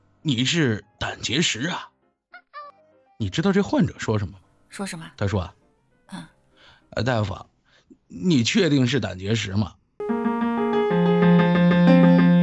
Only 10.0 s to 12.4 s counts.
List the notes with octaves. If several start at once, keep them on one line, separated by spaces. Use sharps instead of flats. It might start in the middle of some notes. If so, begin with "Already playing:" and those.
Already playing: G#4
A#3
A#3
A#3
G#4
G#4
F3
G#4
F3
F3
F3
F3
C4
F3
F3